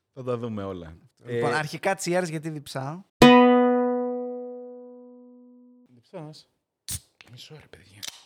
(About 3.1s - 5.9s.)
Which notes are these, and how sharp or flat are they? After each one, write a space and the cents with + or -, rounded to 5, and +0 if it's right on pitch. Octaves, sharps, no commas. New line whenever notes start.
B3 +0 D#5 +0 B5 +10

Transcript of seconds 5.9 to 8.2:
Διψάς. Μισό ρε παιδιά.